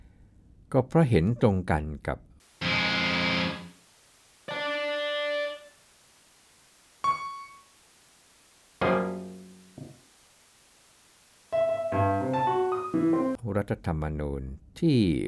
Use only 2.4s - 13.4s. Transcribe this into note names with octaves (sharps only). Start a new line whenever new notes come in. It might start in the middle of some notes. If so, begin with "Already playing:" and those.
F2 G#3
D5 A5
C#6
F#2 F3 G3 A#3 G#4
E5
E5
G2
C3
A5
F#4
D#6
E3
C4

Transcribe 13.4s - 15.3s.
รัฐธรรมนูญที่